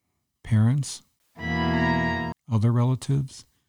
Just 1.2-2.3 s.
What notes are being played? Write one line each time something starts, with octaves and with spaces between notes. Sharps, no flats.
E2 B2 A#3 E4 B5
A#5